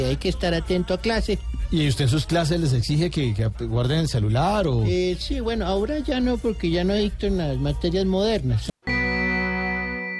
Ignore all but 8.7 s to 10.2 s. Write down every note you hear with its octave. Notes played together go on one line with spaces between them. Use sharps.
C2 F#3 B3 B6 D7